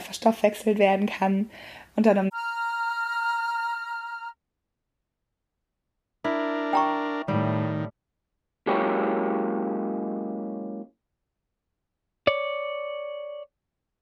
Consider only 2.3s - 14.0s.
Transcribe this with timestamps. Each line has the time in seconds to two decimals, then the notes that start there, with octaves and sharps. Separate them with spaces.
2.33 A#5 F6
6.24 D4 E4 A#4
6.73 G5 A#5 C#6
7.28 A2 D#3 G3
8.67 F#3 G#3 A#3 C#4 E4 G4
12.27 C#5 D5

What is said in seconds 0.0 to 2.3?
verstoffwechselt werden kann und dann am